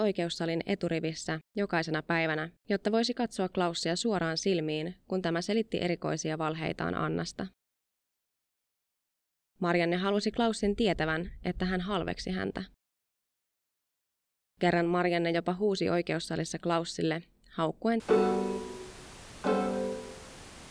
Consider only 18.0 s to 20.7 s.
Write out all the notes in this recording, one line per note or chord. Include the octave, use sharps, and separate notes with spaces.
G3 B3 F#4 A4
G3 B3 D4 A4 C5